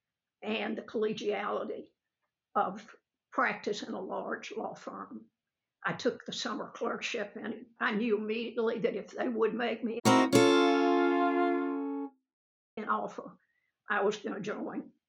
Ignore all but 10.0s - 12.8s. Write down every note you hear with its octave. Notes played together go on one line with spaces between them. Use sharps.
C4 D#4 E4 F#4 A#4
C#4 F4 A4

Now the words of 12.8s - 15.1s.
an offer, I was going to join